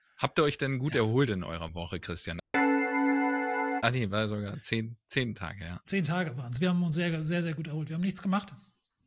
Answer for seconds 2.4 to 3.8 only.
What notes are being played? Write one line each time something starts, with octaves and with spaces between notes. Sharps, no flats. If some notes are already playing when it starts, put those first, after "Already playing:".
C#4 A4 B4 F#5 A5 C7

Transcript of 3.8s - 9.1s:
Ah nee, war sogar zehn, zehn Tage, ja. Zehn Tage waren es. Wir haben uns sehr, sehr, sehr gut erholt. Wir haben nichts gemacht.